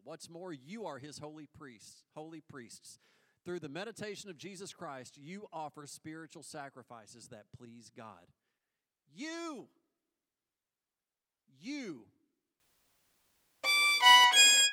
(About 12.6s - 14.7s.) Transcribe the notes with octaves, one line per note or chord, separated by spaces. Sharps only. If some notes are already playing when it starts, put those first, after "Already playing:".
D6
F#5 B5
G#6 D#7